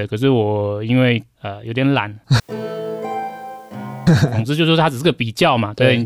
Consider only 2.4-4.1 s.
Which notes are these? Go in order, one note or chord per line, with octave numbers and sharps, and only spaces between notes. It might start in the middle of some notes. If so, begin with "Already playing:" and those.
E3 A3 A4
C5 G5
G#2 C3